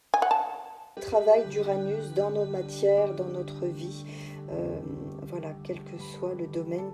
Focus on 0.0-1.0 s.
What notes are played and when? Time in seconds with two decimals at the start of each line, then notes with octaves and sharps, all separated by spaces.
0.14 G#5
0.22 F#5
0.31 A5